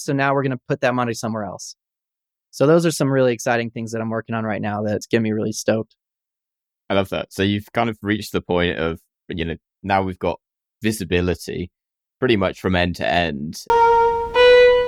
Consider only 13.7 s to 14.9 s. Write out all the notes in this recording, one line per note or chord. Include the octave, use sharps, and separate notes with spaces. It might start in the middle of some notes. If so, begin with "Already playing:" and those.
Already playing: A#4
B4